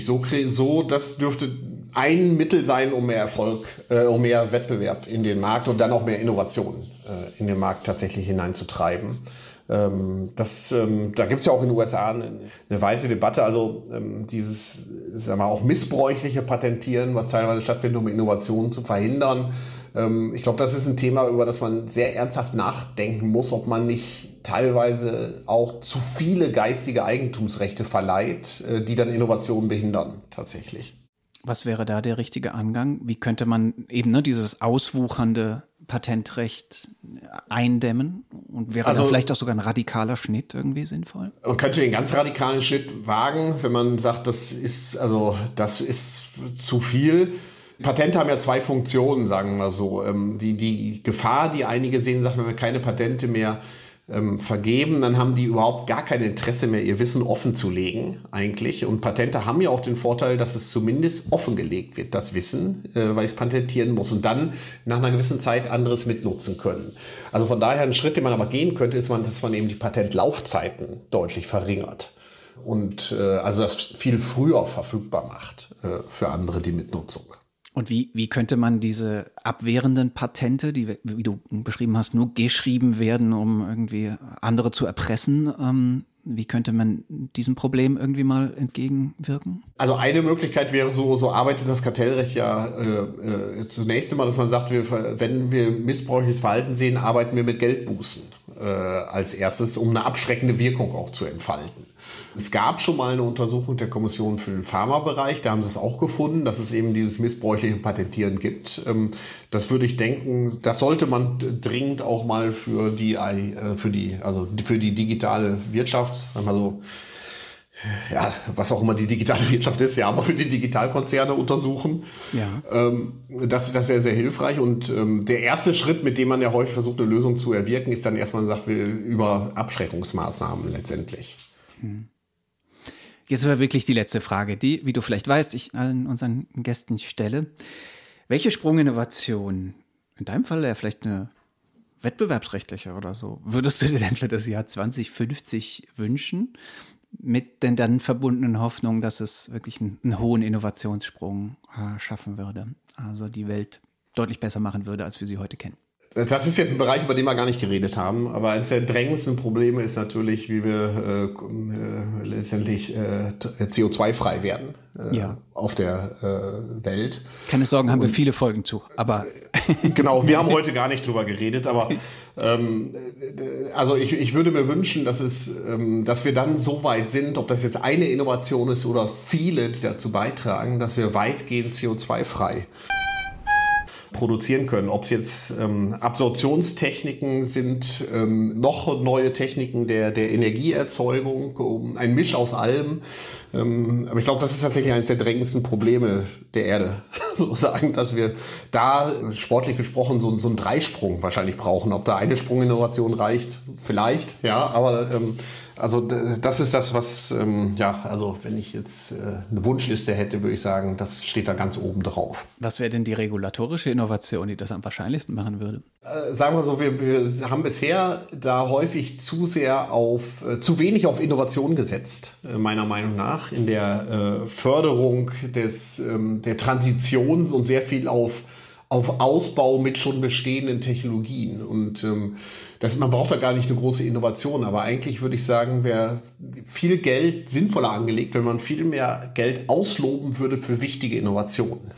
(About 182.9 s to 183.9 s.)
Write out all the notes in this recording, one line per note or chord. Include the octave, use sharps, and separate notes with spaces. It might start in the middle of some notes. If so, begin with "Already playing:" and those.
Already playing: G5
G#5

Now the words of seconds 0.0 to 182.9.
So, so das dürfte ein Mittel sein, um mehr Erfolg, äh, um mehr Wettbewerb in den Markt und dann auch mehr Innovation äh, in den Markt tatsächlich hineinzutreiben. Ähm, das, ähm, da gibt es ja auch in den USA eine, eine weite Debatte, also ähm, dieses, sagen wir auch missbräuchliche Patentieren, was teilweise stattfindet, um Innovationen zu verhindern. Ähm, ich glaube, das ist ein Thema, über das man sehr ernsthaft nachdenken muss, ob man nicht teilweise auch zu viele geistige Eigentumsrechte verleiht, äh, die dann Innovationen behindern, tatsächlich. Was wäre da der richtige Angang? Wie könnte man eben ne, dieses auswuchernde Patentrecht eindämmen? Und wäre also, da vielleicht auch sogar ein radikaler Schnitt irgendwie sinnvoll? Man könnte den ganz radikalen Schnitt wagen, wenn man sagt, das ist, also, das ist zu viel. Patente haben ja zwei Funktionen, sagen wir so. Ähm, die, die Gefahr, die einige sehen, sagt, wenn wir keine Patente mehr ähm, vergeben, dann haben die überhaupt gar kein Interesse mehr, ihr Wissen offen zu legen, eigentlich. Und Patente haben ja auch den Vorteil, dass es zumindest offengelegt wird, das Wissen, äh, weil ich es patentieren muss und dann nach einer gewissen Zeit anderes mitnutzen können. Also von daher ein Schritt, den man aber gehen könnte, ist, man, dass man eben die Patentlaufzeiten deutlich verringert und äh, also das viel früher verfügbar macht äh, für andere die Mitnutzung. Und wie, wie könnte man diese abwehrenden Patente, die, wie du beschrieben hast, nur geschrieben werden, um irgendwie andere zu erpressen, ähm, Wie könnte man diesem Problem irgendwie mal entgegenwirken? Also eine Möglichkeit wäre so, so arbeitet das Kartellrecht ja äh, äh, zunächst einmal, dass man sagt, wir, wenn wir missbräuchliches Verhalten sehen, arbeiten wir mit Geldbußen äh, als erstes, um eine abschreckende Wirkung auch zu entfalten. Es gab schon mal eine Untersuchung der Kommission für den Pharmabereich, da haben sie es auch gefunden, dass es eben dieses missbräuchliche Patentieren gibt. Ähm, das würde ich denken, das sollte man dringend auch mal für die, äh, für die, also für die digitale Wirtschaft, sagen wir so, ja, was auch immer die digitale Wirtschaft ist, ja, aber für die Digitalkonzerne untersuchen. Ja. Ähm, das das wäre sehr hilfreich. Und ähm, der erste Schritt, mit dem man ja häufig versucht, eine Lösung zu erwirken, ist dann erstmal sagt, wir über Abschreckungsmaßnahmen letztendlich. Hm. Jetzt war wirklich die letzte Frage, die, wie du vielleicht weißt, ich allen unseren Gästen stelle. Welche Sprunginnovation, in deinem Fall ja vielleicht eine wettbewerbsrechtliche oder so, würdest du dir denn für das Jahr 2050 wünschen? Mit den dann verbundenen Hoffnungen, dass es wirklich einen, einen hohen Innovationssprung äh, schaffen würde. Also die Welt deutlich besser machen würde, als wir sie heute kennen. Das ist jetzt ein Bereich, über den wir gar nicht geredet haben, aber eines der drängendsten Probleme ist natürlich, wie wir äh, äh letztendlich äh, CO2-frei werden äh, ja. auf der äh, Welt. Keine Sorgen, haben Und, wir viele Folgen zu, aber. genau, wir haben heute gar nicht drüber geredet, aber ähm, also ich, ich würde mir wünschen, dass es, ähm, dass wir dann so weit sind, ob das jetzt eine Innovation ist oder viele, die dazu beitragen, dass wir weitgehend CO2-frei